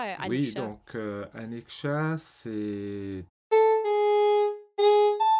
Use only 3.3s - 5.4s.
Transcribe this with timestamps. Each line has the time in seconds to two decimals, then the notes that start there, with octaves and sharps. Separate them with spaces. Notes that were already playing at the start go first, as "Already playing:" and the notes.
3.52 A4
3.85 G#4
4.78 G#4
5.20 A5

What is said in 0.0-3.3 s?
euh, Aniksha? Oui, donc euh, Aniksha, c'est